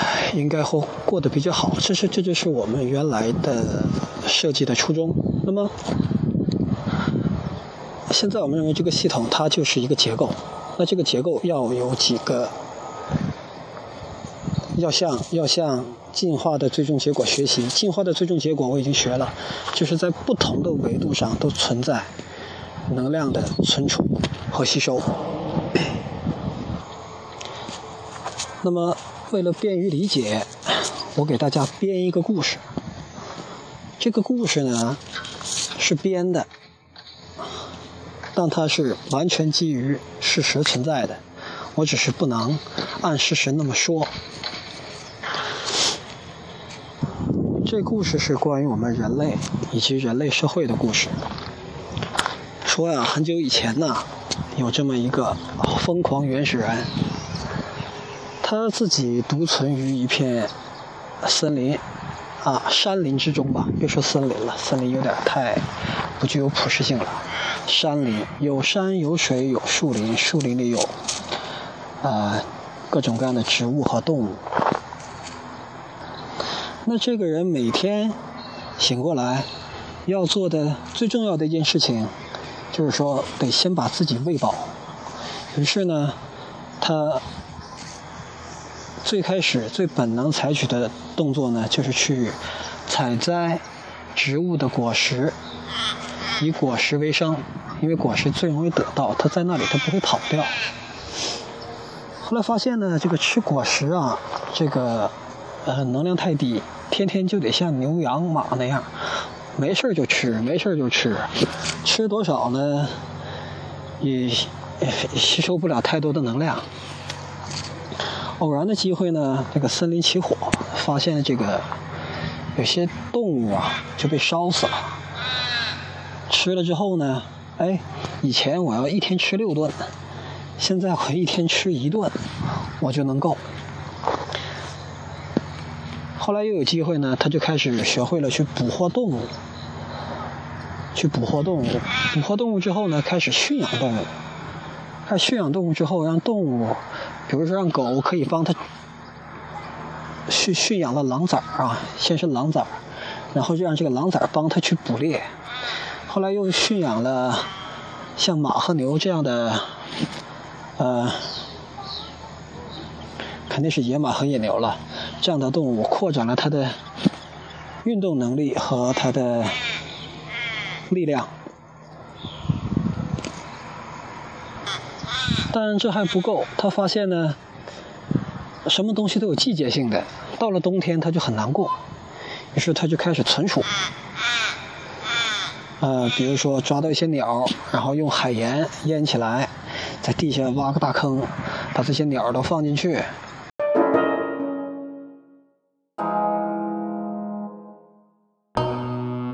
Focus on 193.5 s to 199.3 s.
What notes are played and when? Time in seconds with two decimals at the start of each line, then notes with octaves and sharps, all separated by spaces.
193.60 D5
193.75 C#4 E4 F4 G4 A4 D#5
193.94 C#4 F4 A#4 D#5 E5
194.40 C#4
195.98 E3 F3 G#3 D#4
198.57 B2 D#4